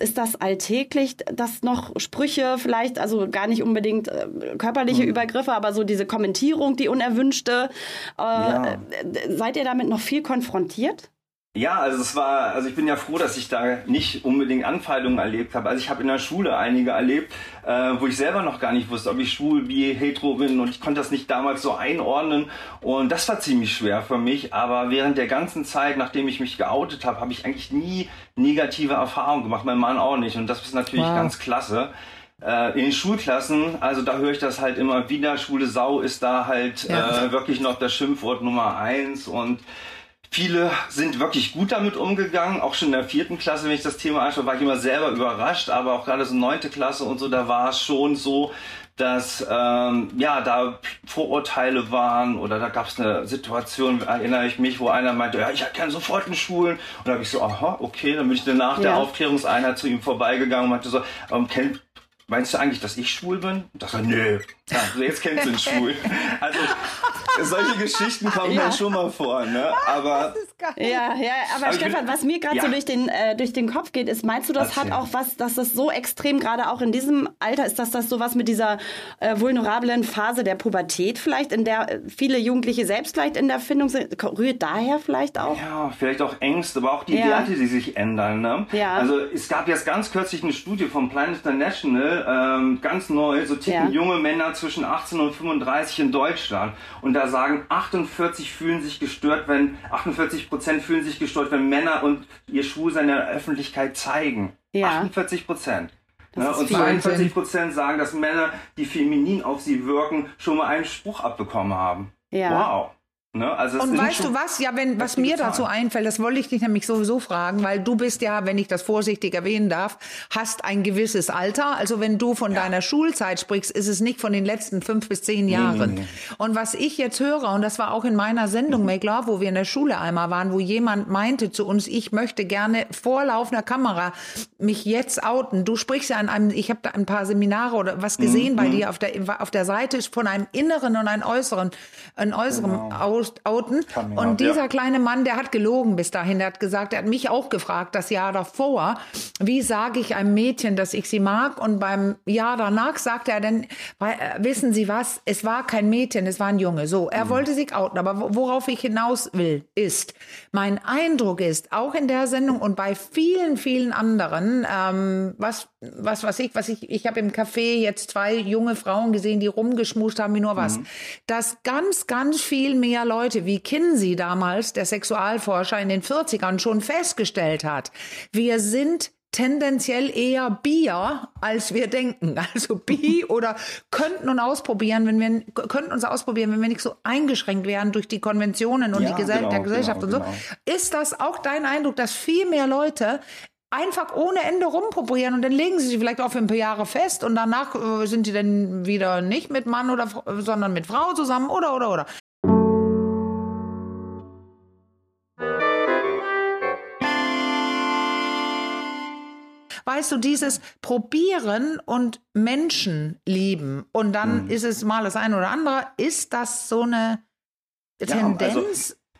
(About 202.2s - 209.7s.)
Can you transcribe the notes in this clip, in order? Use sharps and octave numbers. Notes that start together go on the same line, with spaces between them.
F#2 A3
D#2 E3 B3
D#4 A4 B4 D5
C4 E4 F4 G4 G#4 B4
F#2 G4 C#6
G4
G2 F#3 A4 C5 G5 C#6
A3 C4 D4 F4 A5 C6 D6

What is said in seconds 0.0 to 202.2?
Ist das alltäglich, dass noch Sprüche vielleicht, also gar nicht unbedingt äh, körperliche hm. Übergriffe, aber so diese Kommentierung, die unerwünschte, äh, ja. Äh, seid ihr damit noch viel konfrontiert? Ja, also es war, also ich bin ja froh, dass ich da nicht unbedingt Anfeindungen erlebt habe. Also ich habe in der Schule einige erlebt, äh, wo ich selber noch gar nicht wusste, ob ich schwul, bi, hetero bin und ich konnte das nicht damals so einordnen und das war ziemlich schwer für mich. Aber während der ganzen Zeit, nachdem ich mich geoutet habe, habe ich eigentlich nie negative Erfahrungen gemacht, mein Mann auch nicht und das ist natürlich wow. ganz klasse äh, in den Schulklassen, also da höre ich das halt immer wieder, schwule Sau ist da halt ja. äh, wirklich noch das Schimpfwort Nummer eins und Viele sind wirklich gut damit umgegangen, auch schon in der vierten Klasse, wenn ich das Thema anschaue, war ich immer selber überrascht, aber auch gerade so neunte Klasse und so, da war es schon so, dass ähm, ja da Vorurteile waren oder da gab es eine Situation, erinnere ich mich, wo einer meinte, ja, ich erkenne sofort einen Schwulen. Und da habe ich so, aha, okay, dann bin ich dann nach ja. der Aufklärungseinheit zu ihm vorbeigegangen und meinte so, ähm, kennt, meinst du eigentlich, dass ich schwul bin? Und dachte, nö, ja, jetzt kennst du ihn schwul. Also solche Geschichten kommen ja. dann schon mal vor, ne? Aber ja, ja, aber, aber Stefan, was mir gerade ja. so durch den äh, durch den Kopf geht, ist, meinst du, das Erzähl. hat auch was, dass das so extrem gerade auch in diesem Alter ist, dass das so was mit dieser äh, vulnerablen Phase der Pubertät vielleicht, in der äh, viele Jugendliche selbst vielleicht in der Findung sind, rührt daher vielleicht auch? Ja, vielleicht auch Ängste, aber auch die ja. Werte, die sich ändern. Ne? Ja. Also es gab jetzt ganz kürzlich eine Studie vom Plan International, ähm, ganz neu, so ticken junge Männer zwischen 18 und 35 in Deutschland. Und da sagen 48 fühlen sich gestört, wenn 48 Prozent fühlen sich gestört, wenn Männer und ihr Schwulsein in der Öffentlichkeit zeigen. Ja. 48 Prozent. Ne? Und 42 Prozent sagen, dass Männer, die feminin auf sie wirken, schon mal einen Spruch abbekommen haben. Ja. Wow. Ne? Also und weißt du was? Ja, wenn was mir dazu einfällt, das wollte ich dich nämlich sowieso fragen, weil du bist ja, wenn ich das vorsichtig erwähnen darf, hast ein gewisses Alter. Also wenn du von ja. deiner Schulzeit sprichst, ist es nicht von den letzten fünf bis zehn Jahren. Nee, nee, nee. Und was ich jetzt höre, und das war auch in meiner Sendung Make Love, wo wir in der Schule einmal waren, wo jemand meinte zu uns, ich möchte gerne vor laufender Kamera mich jetzt outen. Du sprichst ja an einem, ich habe da ein paar Seminare oder was gesehen mhm. bei dir auf der auf der Seite von einem inneren und einem äußeren, einem äußeren genau outen. Und out, dieser ja. kleine Mann, der hat gelogen bis dahin. Der hat gesagt, er hat mich auch gefragt, das Jahr davor, wie sage ich einem Mädchen, dass ich sie mag? Und beim Jahr danach sagte er dann, äh, wissen Sie was, es war kein Mädchen, es war ein Junge. So, er mhm. wollte sich outen. Aber worauf ich hinaus will, ist, mein Eindruck ist, auch in der Sendung und bei vielen, vielen anderen, ähm, was, was, was ich, was ich, ich habe im Café jetzt zwei junge Frauen gesehen, die rumgeschmust haben, wie nur was, mhm. dass ganz, ganz viel mehr Leute wie Kinsey damals, der Sexualforscher in den 40ern, schon festgestellt hat. Wir sind tendenziell eher Bier, als wir denken. Also Bi oder könnten uns ausprobieren, wenn wir könnten uns ausprobieren, wenn wir nicht so eingeschränkt wären durch die Konventionen und ja, die Gesell genau, Gesellschaft genau, und so. Genau. Ist das auch dein Eindruck, dass viel mehr Leute einfach ohne Ende rumprobieren und dann legen sie sich vielleicht auch für ein paar Jahre fest und danach äh, sind die dann wieder nicht mit Mann oder sondern mit Frau zusammen oder oder oder.